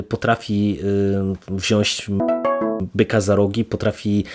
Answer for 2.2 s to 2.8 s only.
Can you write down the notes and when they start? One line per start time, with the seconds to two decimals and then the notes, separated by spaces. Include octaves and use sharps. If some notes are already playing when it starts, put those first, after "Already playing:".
Already playing: B3 E4
2.29 E5
2.45 C#5
2.61 A3 E4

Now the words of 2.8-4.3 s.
byka za rogi, potrafi